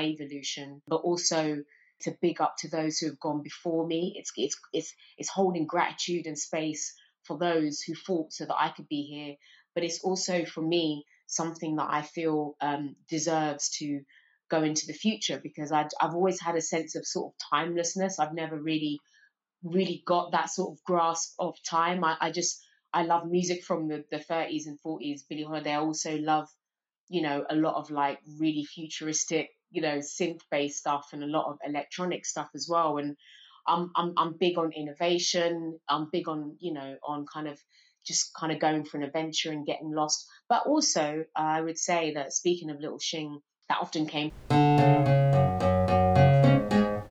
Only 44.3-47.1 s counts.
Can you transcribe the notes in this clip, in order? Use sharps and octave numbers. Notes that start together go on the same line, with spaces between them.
D3
C#3
C#3
F#2
F#2
F#2
C#3
G#2 C#4
G#2 G#3